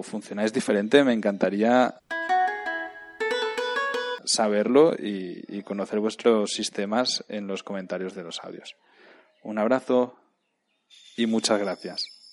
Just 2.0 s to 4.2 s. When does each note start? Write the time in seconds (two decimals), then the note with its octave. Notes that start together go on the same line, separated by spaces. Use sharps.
2.11 E4
2.29 F#4
2.47 G#4
2.66 E4
3.20 A4
3.31 B4
3.42 A4
3.58 B4
3.76 C#5
3.94 B4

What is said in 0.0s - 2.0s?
funcionáis diferente, me encantaría